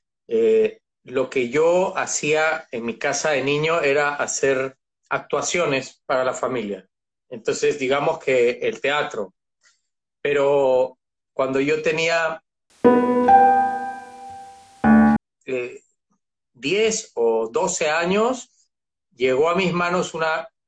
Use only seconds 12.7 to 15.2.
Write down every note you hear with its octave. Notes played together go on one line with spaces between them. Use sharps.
B3
G5
D2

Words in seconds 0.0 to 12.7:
eh, lo que yo hacía en mi casa de niño era hacer actuaciones para la familia. Entonces, digamos que el teatro. Pero cuando yo tenía